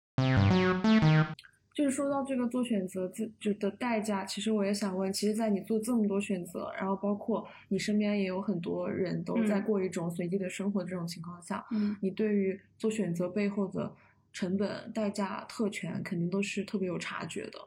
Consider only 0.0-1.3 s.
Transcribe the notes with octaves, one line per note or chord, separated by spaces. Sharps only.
C3
G2
F#3
A3
D#3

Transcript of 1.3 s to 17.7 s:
就是说到这个做选择自就的代价，其实我也想问，其实，在你做这么多选择，然后包括你身边也有很多人都在过一种随机的生活这种情况下，嗯，你对于做选择背后的成本、代价、特权，肯定都是特别有察觉的。